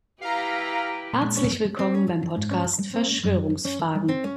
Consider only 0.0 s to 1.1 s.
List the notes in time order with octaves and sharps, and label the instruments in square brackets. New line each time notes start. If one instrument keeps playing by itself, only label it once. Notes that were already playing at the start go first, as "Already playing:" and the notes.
[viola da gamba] E4 G4 B4 [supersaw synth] F5 A#5